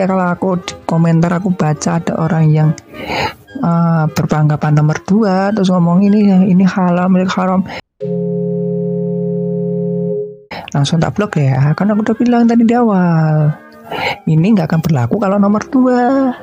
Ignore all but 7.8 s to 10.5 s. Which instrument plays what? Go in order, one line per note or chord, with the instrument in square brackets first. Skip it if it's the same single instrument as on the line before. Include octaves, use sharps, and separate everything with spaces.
[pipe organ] C#3 F3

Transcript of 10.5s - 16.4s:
langsung tak blok ya. Karena aku udah bilang tadi di awal ini nggak akan berlaku kalau nomor dua.